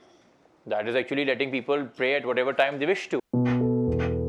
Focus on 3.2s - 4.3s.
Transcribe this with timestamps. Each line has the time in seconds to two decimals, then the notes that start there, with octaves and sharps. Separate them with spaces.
3.33 B2
3.61 A4
3.87 E2